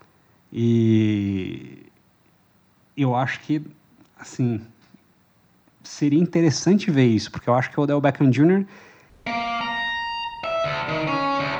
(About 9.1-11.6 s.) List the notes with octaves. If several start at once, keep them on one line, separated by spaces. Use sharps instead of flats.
A#3
A#5
E5
D2
D#3
C#4
D2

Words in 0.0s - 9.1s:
E. Eu acho que, assim. Seria interessante ver isso, porque eu acho que o Odell Beckham Jr.